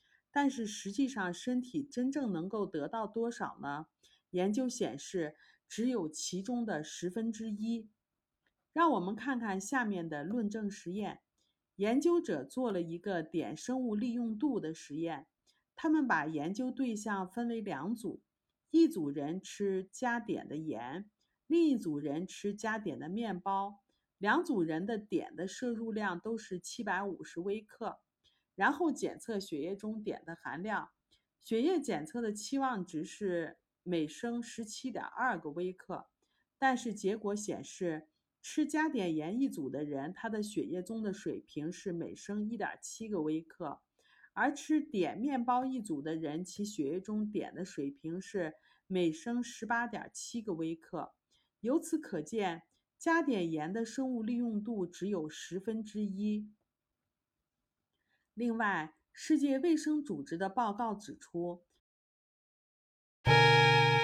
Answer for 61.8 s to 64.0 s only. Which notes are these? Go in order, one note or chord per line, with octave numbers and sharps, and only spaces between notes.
B2 D3 A#4 G#5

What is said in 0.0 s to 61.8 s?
但是实际上身体真正能够得到多少呢？研究显示只有其中的十分之一。让我们看看下面的论证实验。研究者做了一个碘生物利用度的实验。他们把研究对象分为两组，一组人吃加碘的盐，另一组人吃加碘的面包。两组人的碘的摄入量都是七百五十微克，然后检测血液中碘的含量。血液检测的期望值是每升十七点二个微克，但是结果显示，吃加碘盐一组的人，他的血液中的水平是每升一点七个微克。而吃碘面包一组的人，其血液中碘的水平是每升十八点七个微克。由此可见，加碘盐的生物利用度只有十分之一。另外，世界卫生组织的报告指出，